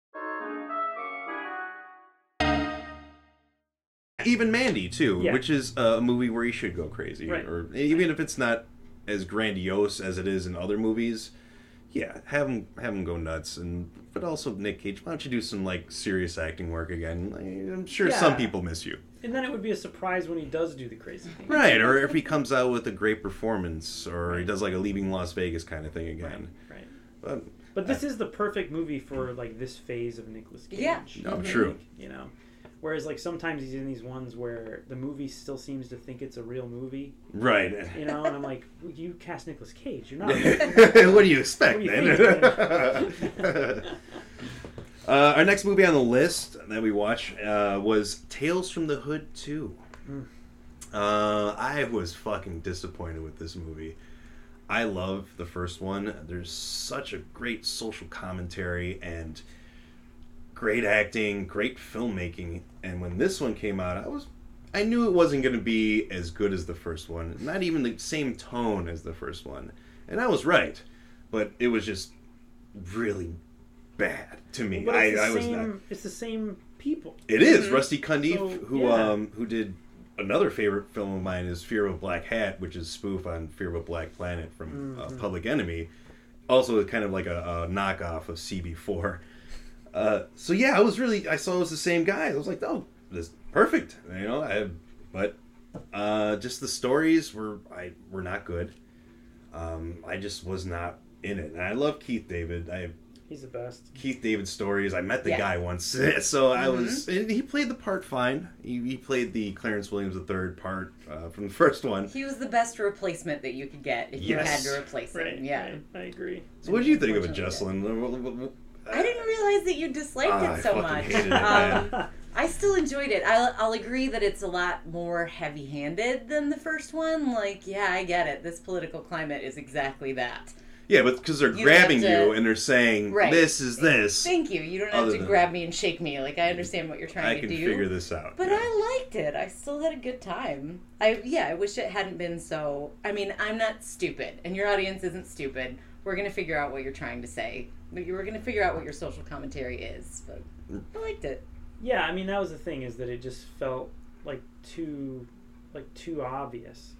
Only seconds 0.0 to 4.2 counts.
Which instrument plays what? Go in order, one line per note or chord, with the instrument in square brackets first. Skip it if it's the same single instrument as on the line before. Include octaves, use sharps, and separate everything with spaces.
[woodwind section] D#4 F#4 A4 C5 C#5
G#3 A#3 D4 D#4
E5
F#2 F5 C#6 D6
G3 D4 E4 G#4
F#4
[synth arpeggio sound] D2 D#4 F5 D#6 G6 C7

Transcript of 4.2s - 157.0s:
and even Mandy too, Yeah. which is a movie where you should go crazy, Right. or even if it's not as grandiose as it is in other movies. Yeah, have him have him go nuts, and but also Nick Cage. Why don't you do some like serious acting work again? Like, I'm sure Yeah. some people miss you, and then it would be a surprise when he does do the crazy thing. right? Or if he comes out with a great performance, or he does like a Leaving Las Vegas kind of thing again. Right. But But this is the perfect movie for like this phase of Nicolas Cage. Yeah. No, I true. think, You know, whereas like sometimes he's in these ones where the movie still seems to think it's a real movie. right. You know, and I'm like, you cast Nicolas Cage. You're not. what do you expect, What do you man? think, uh, our next movie on the list that we watched uh, was Tales from the Hood 2. Uh, I was fucking disappointed with this movie. I love the first one. There's such a great social commentary and great acting, great filmmaking. And when this one came out, I was I knew it wasn't going to be as good as the first one. Not even the same tone as the first one. And I was right. But it was just really bad to me. But I, it's the I was same. not It's the same people. it is Rusty Cundiff, So, who yeah. um who did another favorite film of mine is Fear of a Black Hat, which is a spoof on Fear of a Black Planet from uh, Public Enemy. Also, kind of like a, a knockoff of CB4. Uh, so yeah, I was really I saw it was the same guy. I was like, oh, this perfect, you know. I but uh, just the stories were I were not good. Um, I just was not in it, and I love Keith David. I He's the best. Keith David stories. I met the Yeah. guy once, so I was. And he played the part fine. He, he played the Clarence Williams III part uh, from the first one. He was the best replacement that you could get if you had to replace him. Yeah. right, I agree. So, what did you think of it, Unfortunately, Jesselyn? I didn't realize that you disliked I it so much. hated it, Um. I still enjoyed it. I'll, I'll agree that it's a lot more heavy-handed than the first one. Like, yeah, I get it. This political climate is exactly that. Yeah, but because they're You grabbing have to- you and they're saying, Right. "This is this." Thank you. You don't have Other to than- grab me and shake me. Like, I understand what you're trying I to can do. figure this out. But yeah. I liked it. I still had a good time. I yeah, I wish it hadn't been so. I mean, I'm not stupid, and your audience isn't stupid. We're gonna figure out what you're trying to say. We're gonna figure out what your social commentary is. But I liked it. Yeah, I mean that was the thing is that it just felt like too, like too obvious.